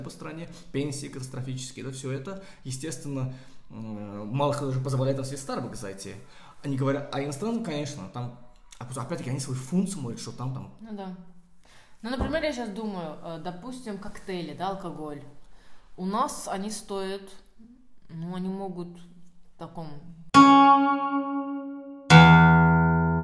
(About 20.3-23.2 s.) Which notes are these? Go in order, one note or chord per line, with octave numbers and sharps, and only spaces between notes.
C#4
E2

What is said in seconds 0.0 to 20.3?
по стране, пенсии катастрофические, да, все это, естественно, мало кто даже позволяет там себе Starbucks зайти. Они говорят, а иностранцам, конечно, там, а опять-таки, они свой фунт смотрят, что там, там. Ну да. Ну, например, я сейчас думаю, э, допустим, коктейли, да, алкоголь. У нас они стоят, ну, они могут в таком